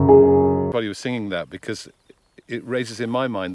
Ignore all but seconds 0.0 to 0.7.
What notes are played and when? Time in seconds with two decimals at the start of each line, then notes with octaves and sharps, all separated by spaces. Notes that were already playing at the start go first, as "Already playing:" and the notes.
Already playing: F#2 C#3
0.09 G#4